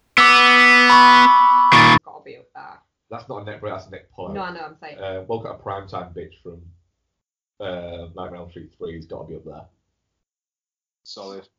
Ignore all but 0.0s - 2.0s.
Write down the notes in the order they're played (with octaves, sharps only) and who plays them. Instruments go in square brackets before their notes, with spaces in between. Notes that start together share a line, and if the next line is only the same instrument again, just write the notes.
[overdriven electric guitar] B3 [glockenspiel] D6 E6
[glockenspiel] B5 C#6
[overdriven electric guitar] A#2 D#3 [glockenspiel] C#6 A6